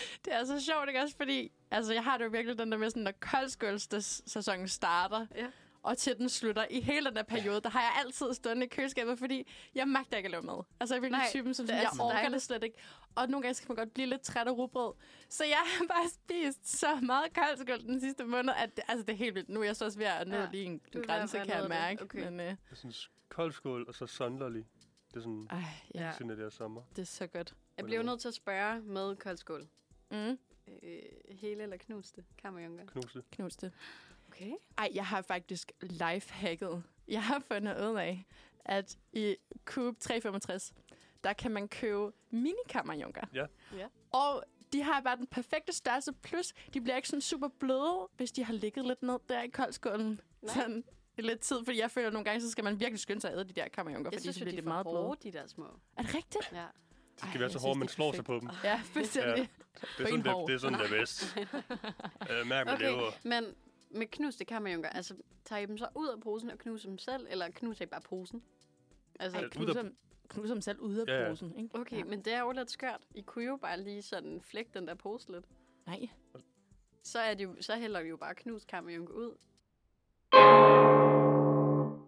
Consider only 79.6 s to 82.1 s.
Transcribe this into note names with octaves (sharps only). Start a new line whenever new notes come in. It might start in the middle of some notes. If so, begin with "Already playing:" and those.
D2 G#4 C5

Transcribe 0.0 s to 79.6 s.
Det er så sjovt, ikke også? Fordi altså, jeg har det jo virkelig den der med, sådan, når koldskålssæsonen starter, Ja. og til den slutter, i hele den der periode, der har jeg altid stående i køleskabet, fordi jeg magter ikke at lave mad. Altså, jeg er virkelig Nej, typen, som det sådan, jeg orker dejligt. det slet ikke. Og nogle gange skal man godt blive lidt træt af rugbrød. Så jeg har bare spist så meget koldskål den sidste måned, at det, altså, det er helt vildt. Nu er jeg så også ved at nå Ja, lige en, en grænse, kan jeg mærke. Okay. Men, øh, Jeg synes, kold skål og så sunderlig. Det er sådan, ej, ja, ja. det sommer. det er så godt. Jeg bliver jo nødt til at spørge med koldskål. Mm, Øh, hele eller knuste kammerjunker? Knuse. knus det. Okay. Ej, jeg har faktisk lifehacket. Jeg har fundet ud af, at i Coop 365, der kan man købe minikammerjunker. Ja. Ja. Og de har bare den perfekte størrelse, plus de bliver ikke sådan super bløde, hvis de har ligget lidt ned der i koldskålen. Nej. Sådan lidt tid, fordi jeg føler at nogle gange, så skal man virkelig skynde sig at æde de der kammerjunker, Jeg fordi synes så bliver de det er meget for bløde. de der små. Er det rigtigt? Ja. De skal Ej, være så hårde, man slår sig på dem. Ja, bestemt. Det er sådan, det, det, er sådan, det er bedst. øh, mærk med Okay, lever. men med knuste kammerjunker, altså tager I dem så ud af posen og knuser dem selv, eller knuser I bare posen? Altså, Ej, ud af- knus dem, selv ud af Ja, ja. posen, ikke? okay, Ja. men det er jo lidt skørt. I kunne jo bare lige sådan flække den der pose lidt. Nej. Så, er det jo, så hælder vi jo bare knust kammerjunker ud.